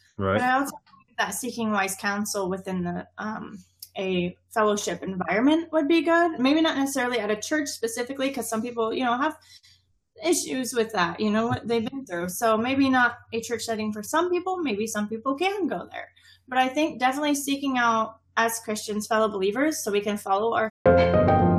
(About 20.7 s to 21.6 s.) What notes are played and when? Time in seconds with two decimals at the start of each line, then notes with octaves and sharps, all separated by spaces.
20.86 F2 C5 F5
21.14 G1 D#5
21.27 D#5 G5
21.42 F3